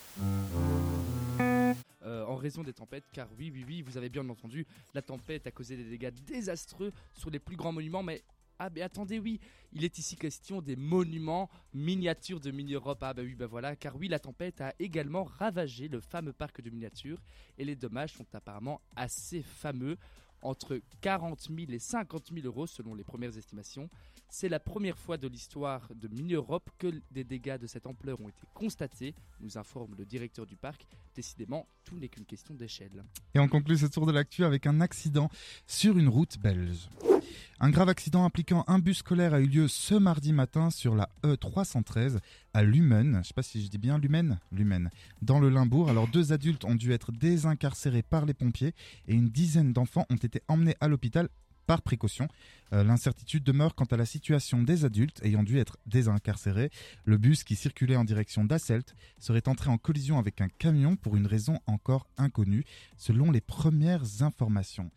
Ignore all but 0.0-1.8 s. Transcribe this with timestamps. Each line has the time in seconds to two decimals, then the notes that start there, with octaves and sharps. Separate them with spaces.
0.18 G2
0.52 F2 D3
1.03 B2
1.40 B3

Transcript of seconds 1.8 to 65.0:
euh, en raison des tempêtes, car oui, oui, oui, vous avez bien entendu, la tempête a causé des dégâts désastreux sur les plus grands monuments, mais ah, mais attendez, oui, il est ici question des monuments miniatures de mini-Europe. Ah, bah oui, bah voilà, car oui, la tempête a également ravagé le fameux parc de miniatures et les dommages sont apparemment assez fameux, entre 40 000 et 50 000 euros selon les premières estimations. C'est la première fois de l'histoire de Mini-Europe que des dégâts de cette ampleur ont été constatés, nous informe le directeur du parc. Décidément, tout n'est qu'une question d'échelle. Et on conclut ce tour de l'actu avec un accident sur une route belge. Un grave accident impliquant un bus scolaire a eu lieu ce mardi matin sur la E313 à Lumen. Je sais pas si je dis bien Lumen, Lumen, dans le Limbourg. Alors deux adultes ont dû être désincarcérés par les pompiers et une dizaine d'enfants ont été emmenés à l'hôpital par précaution. Euh, L'incertitude demeure quant à la situation des adultes ayant dû être désincarcérés. Le bus qui circulait en direction d'Asselt serait entré en collision avec un camion pour une raison encore inconnue, selon les premières informations.